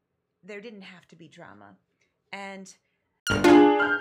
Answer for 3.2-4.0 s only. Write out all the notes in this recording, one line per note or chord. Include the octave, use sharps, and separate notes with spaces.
G1 F6
D4 F4 G#4
F6 G6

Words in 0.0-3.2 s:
there didn't have to be drama. And